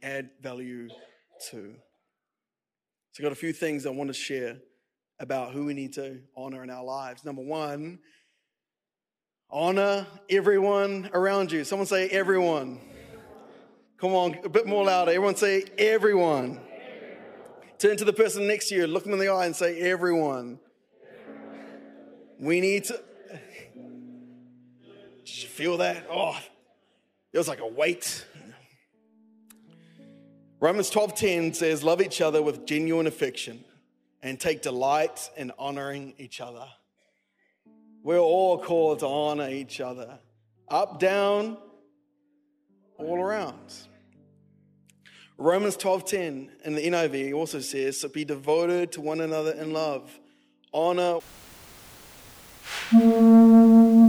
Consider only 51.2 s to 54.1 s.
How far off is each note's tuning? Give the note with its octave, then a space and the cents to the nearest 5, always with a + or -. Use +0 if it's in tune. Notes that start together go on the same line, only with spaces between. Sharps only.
A#3 -45